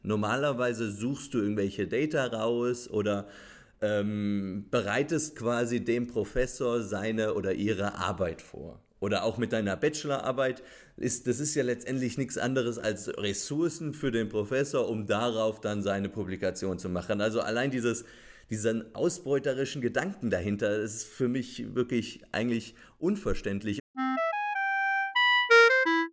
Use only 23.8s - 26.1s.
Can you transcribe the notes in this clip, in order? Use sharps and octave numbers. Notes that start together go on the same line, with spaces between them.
C4
E5
G#5
G5
B5
A#4
C5
E4